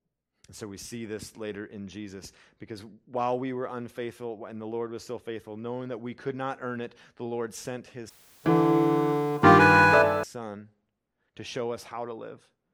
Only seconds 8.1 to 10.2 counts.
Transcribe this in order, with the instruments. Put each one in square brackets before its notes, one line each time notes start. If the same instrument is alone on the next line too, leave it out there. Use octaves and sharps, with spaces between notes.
[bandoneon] D3 [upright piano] E3
[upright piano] G2 D#3 [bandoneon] F4 G4
[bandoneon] B4 G#5
[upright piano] A4 D5 E5